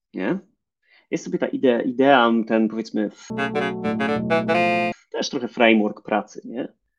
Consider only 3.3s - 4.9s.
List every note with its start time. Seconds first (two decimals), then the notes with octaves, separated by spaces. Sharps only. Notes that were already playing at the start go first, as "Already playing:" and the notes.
Already playing: B1 A3
3.38 C#3
3.53 D3 F#3
3.61 C#3
3.84 A2 D3
4.00 C#3
4.08 D3
4.16 B1
4.31 E3
4.47 E3 A3
4.54 F3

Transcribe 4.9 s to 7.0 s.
też trochę framework pracy, nie?